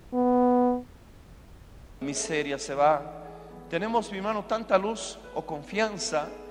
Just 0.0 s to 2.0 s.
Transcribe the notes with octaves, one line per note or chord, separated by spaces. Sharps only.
B3